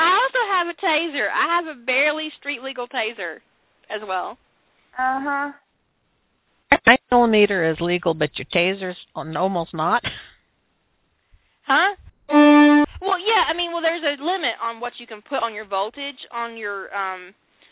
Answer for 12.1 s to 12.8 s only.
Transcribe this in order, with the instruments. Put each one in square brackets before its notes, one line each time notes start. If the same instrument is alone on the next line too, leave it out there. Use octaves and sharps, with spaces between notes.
[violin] D4